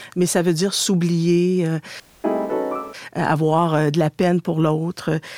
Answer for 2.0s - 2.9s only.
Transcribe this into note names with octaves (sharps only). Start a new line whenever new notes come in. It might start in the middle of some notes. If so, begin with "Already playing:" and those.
G3 A3 C4 D#4 E4 G#4
C#4 D#4 F#4 A4 B4
D6 E6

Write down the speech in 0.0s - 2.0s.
mais ça veut dire s'oublier, euh,